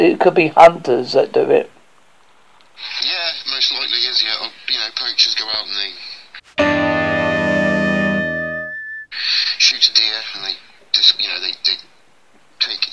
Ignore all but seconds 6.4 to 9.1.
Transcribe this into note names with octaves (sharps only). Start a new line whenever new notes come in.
E2 G2 D4 D5 D#5 A6